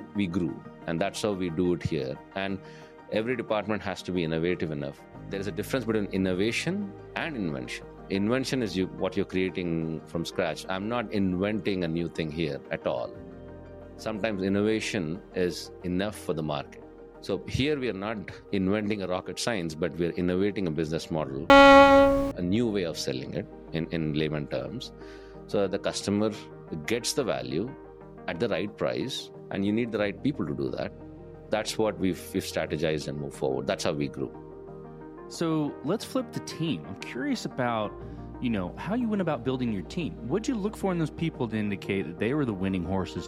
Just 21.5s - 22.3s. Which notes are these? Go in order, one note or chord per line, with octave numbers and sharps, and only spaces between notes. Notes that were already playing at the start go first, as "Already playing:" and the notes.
Already playing: C#4